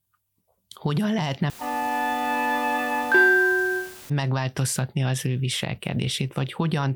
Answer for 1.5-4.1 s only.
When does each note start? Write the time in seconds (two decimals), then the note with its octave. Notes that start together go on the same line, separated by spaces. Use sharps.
1.61 B3 D4 A5
3.12 F#4 G6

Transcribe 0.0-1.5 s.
hogyan lehetne